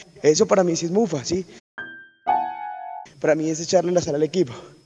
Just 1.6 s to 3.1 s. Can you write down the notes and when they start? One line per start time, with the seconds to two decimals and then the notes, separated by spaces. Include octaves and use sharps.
1.78 G6
2.26 F5 F#5 G#5 A5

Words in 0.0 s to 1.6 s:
Eso para mí sí es mufa, ¿sí?